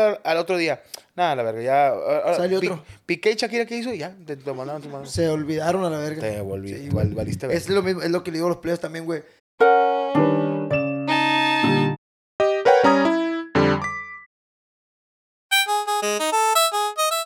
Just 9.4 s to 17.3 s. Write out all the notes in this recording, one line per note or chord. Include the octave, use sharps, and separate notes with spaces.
C#4 A#4 F#5
D#3 G3 D4 B4
C#3 D5 E7
D#4 A5
A#2 D3 G3
G4 D#5
A#4 B4 C#5 F#5 G5
G3 C#4 A#5 D#6 G#6
E4
F2 D3 G3
D6 B6
G5
G#4
G#4
G#3
D#4
A4
E5
G#4
D#5
E5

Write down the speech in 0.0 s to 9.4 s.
Al otro día, nada, la verga, ya. Pi- otro. Piqué y Shakira, ¿qué hizo? Y ya, te, te mandaron tu madre. Se olvidaron a la verga. Te volví- güey. val- valiste verga. Es lo mismo, es lo que le digo a los players también, güey.